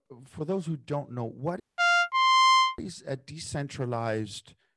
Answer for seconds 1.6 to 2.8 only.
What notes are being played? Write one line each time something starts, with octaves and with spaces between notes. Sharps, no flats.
F5
C6